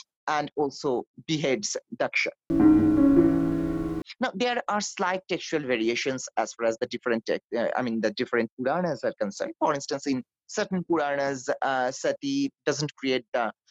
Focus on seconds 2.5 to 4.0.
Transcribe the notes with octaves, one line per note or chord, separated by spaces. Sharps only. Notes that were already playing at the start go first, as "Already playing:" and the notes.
Already playing: E3 C#4
G#2
G#2
C#4
E3